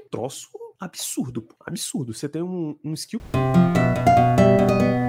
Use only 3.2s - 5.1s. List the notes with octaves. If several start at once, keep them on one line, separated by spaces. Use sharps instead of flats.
C3
F3
B2 E5
B2
F5
B2
G3 E5
B2
D#5
B3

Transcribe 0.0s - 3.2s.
troço absurdo, absurdo. Você tem um, um skill